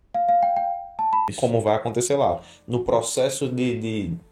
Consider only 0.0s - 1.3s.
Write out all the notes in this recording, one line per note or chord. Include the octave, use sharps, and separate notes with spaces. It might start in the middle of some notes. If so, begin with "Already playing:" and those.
F5
F5
G5
G5
A5
B5